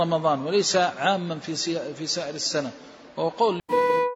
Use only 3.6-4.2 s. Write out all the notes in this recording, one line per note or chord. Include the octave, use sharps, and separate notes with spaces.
B4